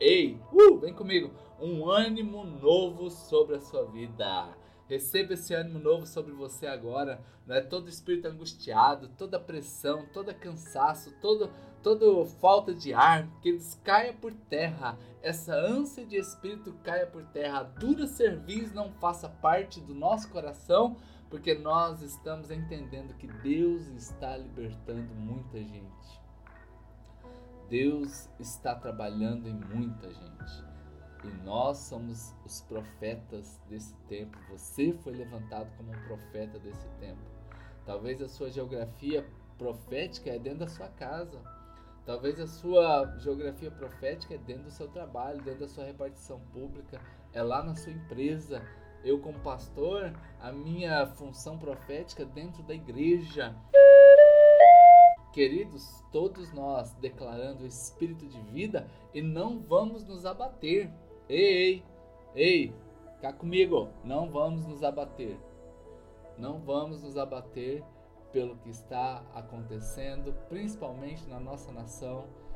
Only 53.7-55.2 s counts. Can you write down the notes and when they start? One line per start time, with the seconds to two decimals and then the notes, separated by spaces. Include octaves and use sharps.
53.74 C#5
54.17 D5
54.60 F5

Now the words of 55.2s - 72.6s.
Queridos, todos nós declarando o espírito de vida e não vamos nos abater. Ei, ei, ei, cá comigo, não vamos nos abater. Não vamos nos abater pelo que está acontecendo, principalmente na nossa nação